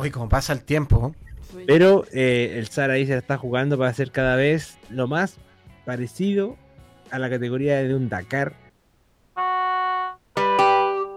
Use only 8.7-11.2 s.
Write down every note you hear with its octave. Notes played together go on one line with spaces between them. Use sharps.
F#4
G3 B4
G4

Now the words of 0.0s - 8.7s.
Hoy como pasa el tiempo. Pero eh, el SAR ahí se la está jugando para ser cada vez lo más parecido a la categoría de un Dakar